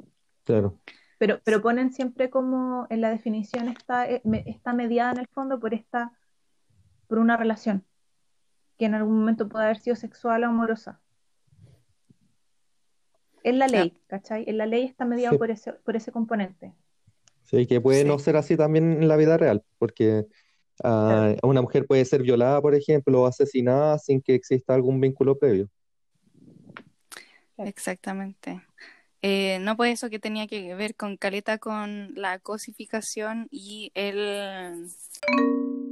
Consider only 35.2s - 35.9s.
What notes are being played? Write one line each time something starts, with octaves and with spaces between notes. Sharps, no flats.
B3 C#4 A#4 D5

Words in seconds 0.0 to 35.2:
Claro. Pero, pero ponen siempre como en la definición está, eh, está mediada en el fondo por esta, por una relación que en algún momento puede haber sido sexual o amorosa. Es la ley, ¿cachai? En la ley está mediado por, ese, por ese componente. Sí, que puede no ser así también en la vida real, porque uh, una mujer puede ser violada, por ejemplo, o asesinada sin que exista algún vínculo previo. Exactamente. Eh, no pues eso que tenía que ver con caleta con la cosificación y el,